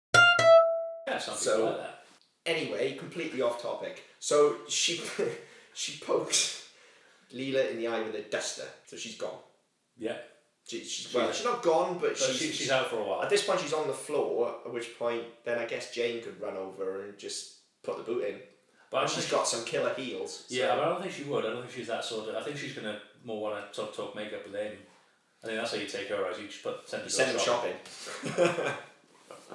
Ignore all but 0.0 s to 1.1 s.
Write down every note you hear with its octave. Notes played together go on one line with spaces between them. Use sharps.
F5
E5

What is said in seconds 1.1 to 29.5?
Yeah, some people so like that. anyway, completely off topic. So she she pokes Leela in the eye with a duster, so she's gone. Yeah. She, she's, well, she's not gone, but But she's, she, she's out for a while. at this point she's on the floor. At which point, then I guess Jane could run over and just put the boot in. But I And don't she's got some killer heels. so- Yeah, but I don't think she would. I don't think she's that sort of. I think she's gonna more want to talk talk makeup with Amy. I think that's how you take her out. You just put send her Send them shopping. shopping.